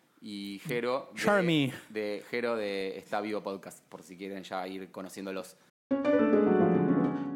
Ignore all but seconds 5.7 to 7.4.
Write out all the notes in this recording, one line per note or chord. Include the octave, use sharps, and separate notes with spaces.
C#4 C#5
D4 D5
B4
A3 A4
G#3 G#4
F#3 F#4
F3 F4
D3 D4
C#4
B3
C#4